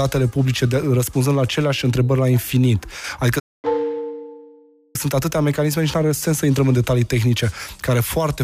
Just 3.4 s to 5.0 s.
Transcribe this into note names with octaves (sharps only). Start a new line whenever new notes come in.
D4 A#4 B4 A5